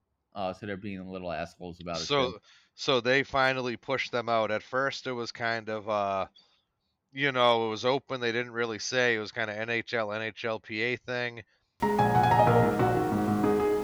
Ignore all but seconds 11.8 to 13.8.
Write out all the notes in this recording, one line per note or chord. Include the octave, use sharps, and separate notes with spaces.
G#3 A#5
A#1 G#5
A#1 F#5
G#5
A#1 A#5
D#5
A#1 A#4
G#2
A#1 F#4
D#3
G#2
G#2
D#4 G#4
G#4